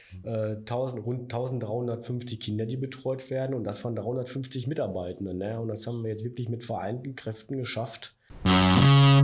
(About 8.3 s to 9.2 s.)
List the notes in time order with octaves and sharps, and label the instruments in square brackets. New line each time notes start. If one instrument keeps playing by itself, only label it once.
[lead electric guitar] F#2
B2
C#3